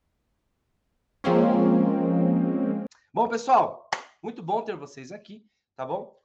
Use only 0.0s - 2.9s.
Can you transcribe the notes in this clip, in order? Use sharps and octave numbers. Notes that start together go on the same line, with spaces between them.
F3 G#3 A#3 C4 C#4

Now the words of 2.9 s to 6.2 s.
Bom, pessoal, muito bom ter vocês aqui, tá bom?